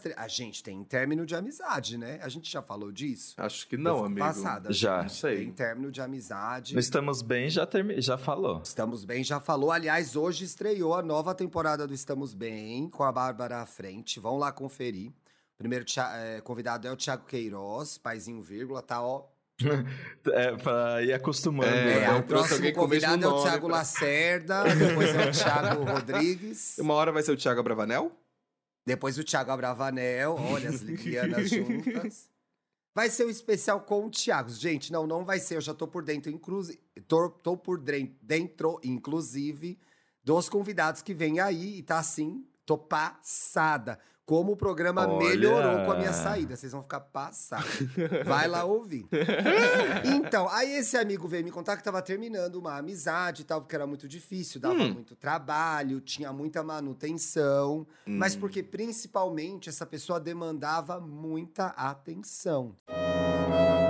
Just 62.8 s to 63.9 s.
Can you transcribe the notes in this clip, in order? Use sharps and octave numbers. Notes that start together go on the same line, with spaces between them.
F2 C#3 E3 D#5
E5